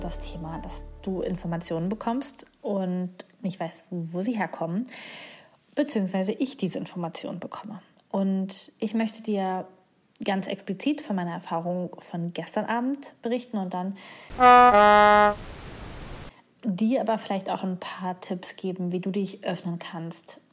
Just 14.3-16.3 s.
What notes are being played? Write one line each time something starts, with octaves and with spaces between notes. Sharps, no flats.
B3
G#3